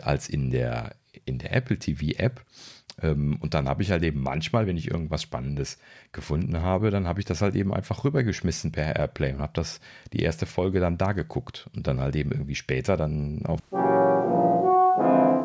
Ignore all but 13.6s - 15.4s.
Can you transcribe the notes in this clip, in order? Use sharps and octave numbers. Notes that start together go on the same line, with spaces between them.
A#2 C#3 E3 F#3 F#4 G4
G2 A#2 C#3 E3 F3
F#4
D3 E3 F3 G#3 C4